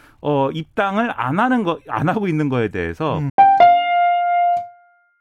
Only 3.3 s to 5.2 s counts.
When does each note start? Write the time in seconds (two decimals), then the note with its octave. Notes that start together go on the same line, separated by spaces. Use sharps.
3.38 G5
3.60 F5